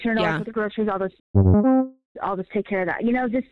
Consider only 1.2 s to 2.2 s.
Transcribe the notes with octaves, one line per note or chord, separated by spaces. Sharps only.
G2
F#2
G#3
C4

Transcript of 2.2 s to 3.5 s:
I'll just take care of that. You know, just